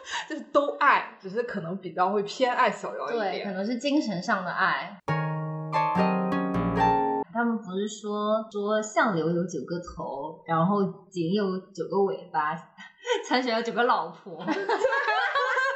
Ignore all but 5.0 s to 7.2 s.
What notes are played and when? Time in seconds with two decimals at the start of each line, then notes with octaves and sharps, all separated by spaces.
5.08 D#3 A#4 C#5 G#5
5.72 C#5 D#5 A5 C6 D6
5.95 F#3 C4 G4 A#4 D#5
6.32 C#4
6.54 A#1
6.75 G#4 A#4 G5 A5